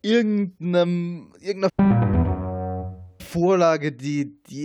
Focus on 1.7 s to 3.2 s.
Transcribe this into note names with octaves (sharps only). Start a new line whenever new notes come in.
G3
A#2
G2
E2
F#2